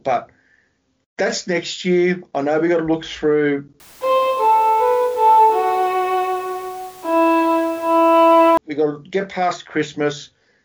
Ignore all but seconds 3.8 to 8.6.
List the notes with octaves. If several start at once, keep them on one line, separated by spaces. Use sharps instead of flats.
C5
A4
B4
A4
F#4
E4
E4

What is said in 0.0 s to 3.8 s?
But that's next year. I know we got to look through.